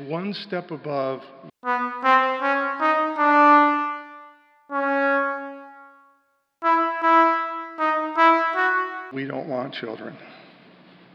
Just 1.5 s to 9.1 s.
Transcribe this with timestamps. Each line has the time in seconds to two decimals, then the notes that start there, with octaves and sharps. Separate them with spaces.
1.65 B3
2.04 C4
2.42 C#4
2.80 D#4
3.18 D4
4.72 C#4
6.63 E4
7.02 E4
7.79 D#4
8.17 E4
8.56 F#4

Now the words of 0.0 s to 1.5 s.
one step above